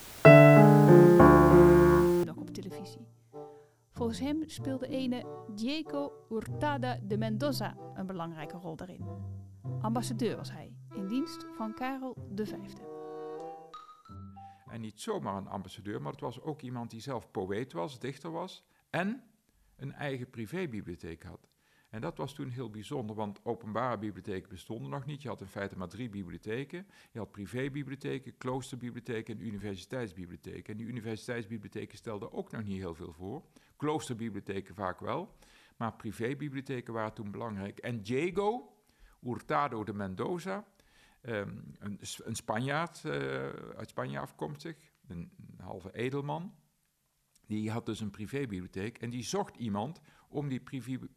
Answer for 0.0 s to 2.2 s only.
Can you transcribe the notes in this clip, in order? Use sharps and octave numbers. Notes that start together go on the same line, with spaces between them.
D3 E5
G#3
F3
D2
F3